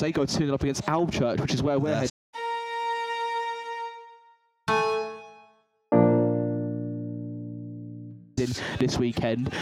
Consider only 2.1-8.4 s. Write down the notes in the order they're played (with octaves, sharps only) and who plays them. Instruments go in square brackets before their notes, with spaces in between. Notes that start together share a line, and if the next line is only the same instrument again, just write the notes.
[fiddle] A#4 A#5
[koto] A3 [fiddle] G#5
[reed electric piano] A#2 F3 A#3 D4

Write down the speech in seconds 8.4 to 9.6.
heading this weekend.